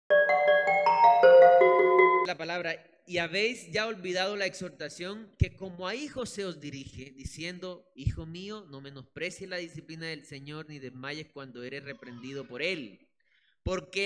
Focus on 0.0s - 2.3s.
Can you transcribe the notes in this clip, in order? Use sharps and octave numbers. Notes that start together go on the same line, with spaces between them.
D5
F#5
D5
G5
A#5
F5
C5
F5
F#4
F#4
F#4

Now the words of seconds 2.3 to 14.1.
la palabra, y habéis ya olvidado la exhortación que como a hijos se os dirige, diciendo, Hijo mío, no menosprecies la disciplina del Señor ni desmayes cuando eres reprendido por Él. Porque